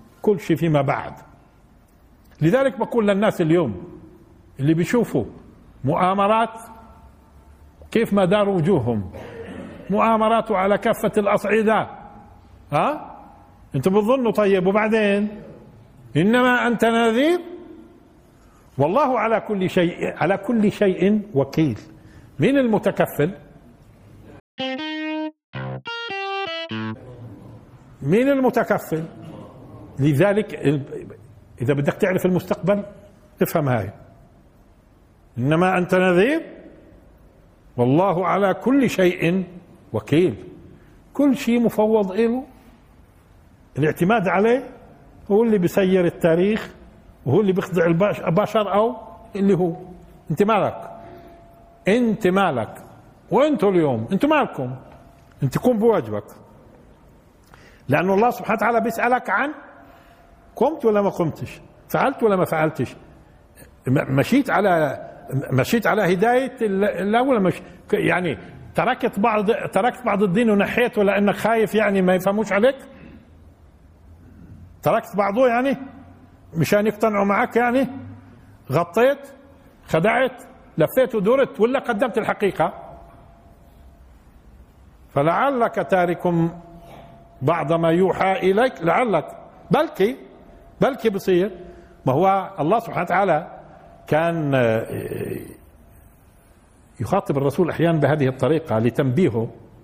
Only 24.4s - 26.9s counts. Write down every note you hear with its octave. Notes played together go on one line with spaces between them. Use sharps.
C4
D#4
C2
A#4
G4
E4
A2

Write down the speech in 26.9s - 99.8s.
مين المتكفل. لذلك إذا بدك تعرف المستقبل افهم هاي. إنما أنت نذير والله على كل شيء وكيل. كل شيء مفوض له الاعتماد عليه هو اللي بيسير التاريخ وهو اللي بيخضع البشر أو اللي هو. أنت مالك؟ أنت مالك. وأنتوا اليوم؟ أنتوا مالكم؟ أنت قوم بواجبك. لأن الله سبحانه وتعالى بيسألك عن قمت ولا ما قمتش فعلت ولا ما فعلتش. مشيت على مشيت على هداية الله ولا مش يعني تركت بعض تركت بعض الدين ونحيته لأنك خايف يعني ما يفهموش عليك؟ تركت بعضه يعني مشان يقتنعوا معك يعني؟ غطيت خدعت لفيت ودرت ولا قدمت الحقيقة؟ فلعلك تارك بعض ما يوحى إليك لعلك. بلكي بلكي بصير. ما هو الله سبحانه وتعالى كان آه، يخاطب الرسول أحيانا بهذه الطريقة لتنبيهه